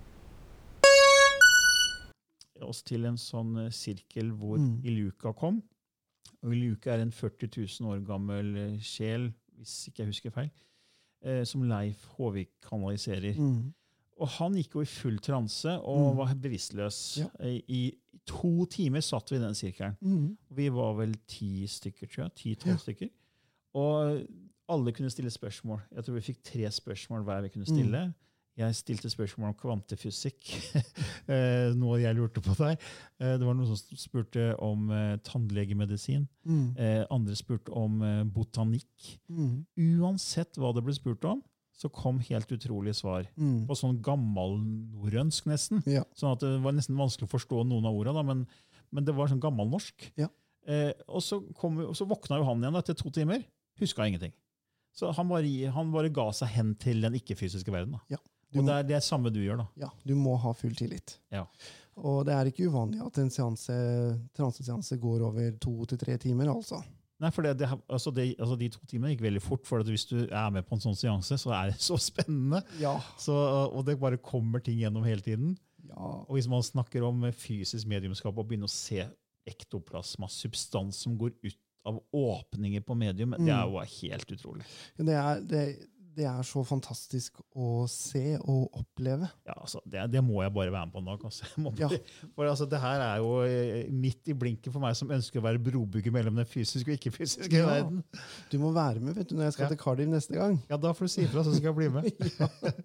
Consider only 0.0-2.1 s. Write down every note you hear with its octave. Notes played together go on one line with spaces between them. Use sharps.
C#5
F#6